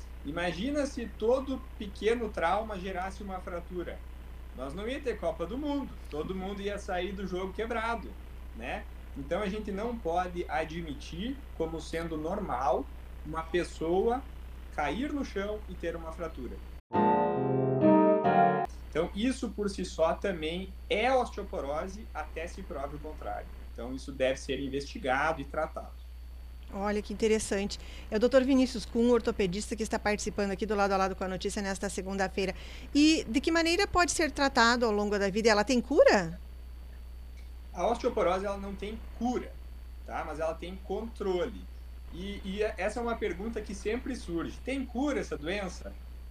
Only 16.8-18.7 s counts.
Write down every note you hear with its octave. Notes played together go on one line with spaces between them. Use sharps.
D2 A#2 F3 G#3 D4 A5
C3
G3 A3 D#4
D3 F#3 A#3 F5 G5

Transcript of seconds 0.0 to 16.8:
Imagina se todo pequeno trauma gerasse uma fratura nós não ia ter Copa do Mundo. Todo mundo ia sair do jogo quebrado, né? Então a gente não pode admitir como sendo normal uma pessoa cair no chão e ter uma fratura.